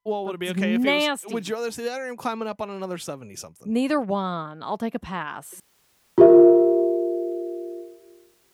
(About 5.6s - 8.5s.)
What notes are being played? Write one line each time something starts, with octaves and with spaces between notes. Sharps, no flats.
F4 G4 A#4 E5